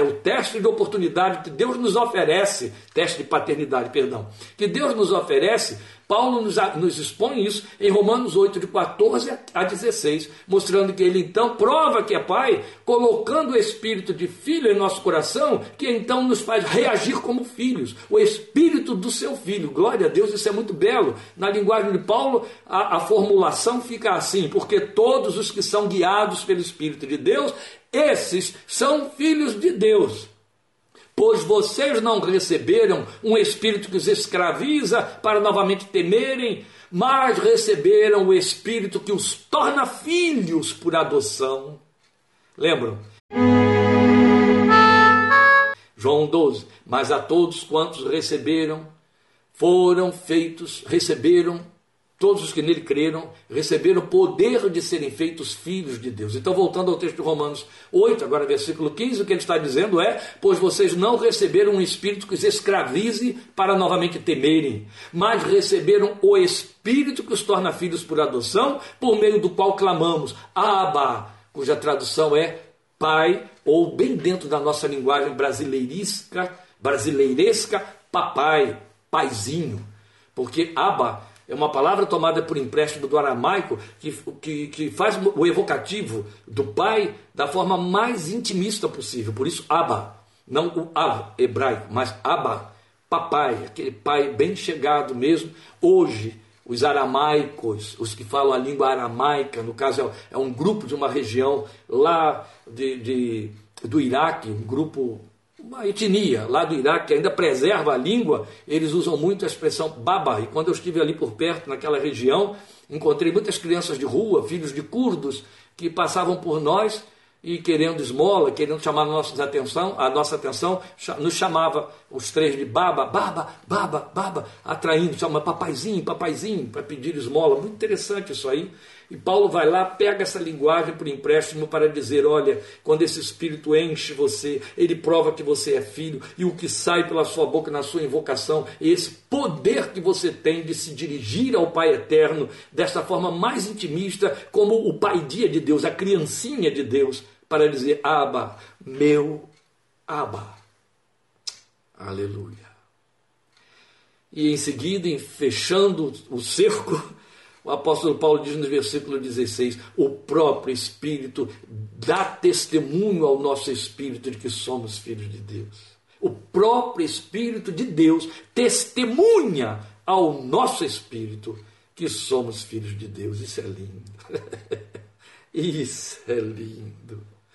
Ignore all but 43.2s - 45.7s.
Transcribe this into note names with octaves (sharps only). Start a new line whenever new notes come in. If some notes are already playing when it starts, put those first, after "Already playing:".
G#2 B3 G#4
A4
C#5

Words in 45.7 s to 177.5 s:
João 12. Mas a todos quantos receberam, foram feitos, receberam Todos os que nele creram receberam o poder de serem feitos filhos de Deus. Então, voltando ao texto de Romanos 8, agora versículo 15, o que ele está dizendo é: Pois vocês não receberam um espírito que os escravize para novamente temerem, mas receberam o espírito que os torna filhos por adoção, por meio do qual clamamos, Abba, cuja tradução é Pai, ou bem dentro da nossa linguagem brasileiresca, brasileiresca, papai, paizinho. Porque Abba é uma palavra tomada por empréstimo do aramaico que, que, que faz o evocativo do pai da forma mais intimista possível. Por isso, Abba, não o Av hebraico, mas Abba, papai, aquele pai bem chegado mesmo. Hoje, os aramaicos, os que falam a língua aramaica, no caso é, é um grupo de uma região lá de, de do Iraque, um grupo uma etnia lá do Iraque que ainda preserva a língua, eles usam muito a expressão baba. E quando eu estive ali por perto, naquela região, encontrei muitas crianças de rua, filhos de curdos, que passavam por nós e querendo esmola, querendo chamar a nossa atenção, a nossa atenção, nos chamava os três de baba, baba, baba, baba, atraindo, chama papaizinho, papaizinho, para pedir esmola. Muito interessante isso aí. E Paulo vai lá, pega essa linguagem por empréstimo para dizer: olha, quando esse espírito enche você, ele prova que você é filho, e o que sai pela sua boca na sua invocação, esse poder que você tem de se dirigir ao Pai eterno dessa forma mais intimista, como o Pai dia de Deus, a criancinha de Deus, para dizer: Abba, meu Abba. Aleluia. E em seguida, fechando o cerco, o apóstolo Paulo diz no versículo 16: o próprio Espírito dá testemunho ao nosso espírito de que somos filhos de Deus. O próprio Espírito de Deus testemunha ao nosso espírito que somos filhos de Deus. Isso é lindo. Isso é lindo.